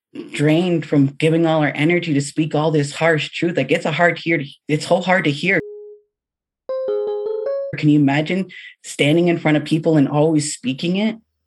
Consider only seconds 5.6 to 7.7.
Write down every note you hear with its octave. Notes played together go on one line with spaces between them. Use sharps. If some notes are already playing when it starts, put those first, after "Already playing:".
Already playing: G#4
C5
G#4
G#4
A4
C#5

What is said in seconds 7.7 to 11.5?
Can you imagine standing in front of people and always speaking it